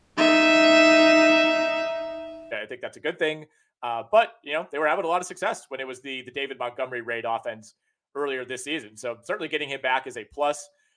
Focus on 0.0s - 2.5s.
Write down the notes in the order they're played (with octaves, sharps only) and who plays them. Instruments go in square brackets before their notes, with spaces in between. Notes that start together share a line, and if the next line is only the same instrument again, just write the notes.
[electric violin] D#4 E5